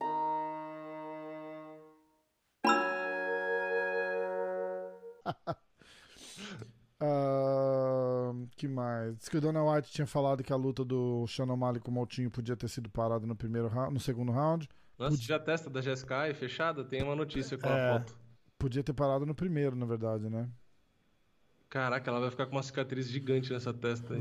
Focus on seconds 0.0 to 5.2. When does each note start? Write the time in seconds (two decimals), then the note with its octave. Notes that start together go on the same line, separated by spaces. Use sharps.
0.01 D#3 A#5 B5
2.65 F#3 D4 A#4 G#5 B5 E6